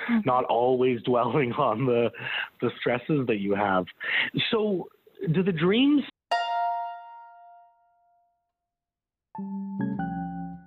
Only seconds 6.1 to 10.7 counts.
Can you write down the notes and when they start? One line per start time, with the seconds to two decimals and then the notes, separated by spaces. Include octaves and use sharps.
6.31 F5 A#5
9.35 G3 A5
9.79 C3 G3 A3 C#4 A5 G#6
9.97 D2 F3 C#4 G5 F#6